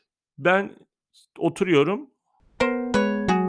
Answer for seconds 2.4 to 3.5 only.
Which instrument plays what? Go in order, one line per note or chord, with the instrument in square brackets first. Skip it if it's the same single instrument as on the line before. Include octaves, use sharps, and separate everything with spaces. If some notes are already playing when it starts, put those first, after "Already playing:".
[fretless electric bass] B3 [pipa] A#4 C5
[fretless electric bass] G#3 [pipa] B4 C#5
[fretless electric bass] F#3 [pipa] F#4 G#4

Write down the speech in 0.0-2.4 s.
Ben oturuyorum